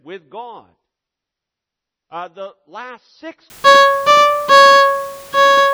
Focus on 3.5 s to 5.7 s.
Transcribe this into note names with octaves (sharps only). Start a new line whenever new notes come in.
C#5
D5
C#5
C#5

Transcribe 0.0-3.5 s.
with God. Uh, the last six